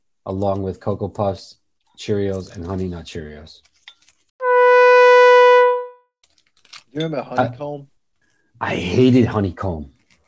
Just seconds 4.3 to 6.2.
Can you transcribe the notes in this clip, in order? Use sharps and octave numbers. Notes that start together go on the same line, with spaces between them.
B4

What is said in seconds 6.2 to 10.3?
Do you remember Honeycomb? I hated honeycomb.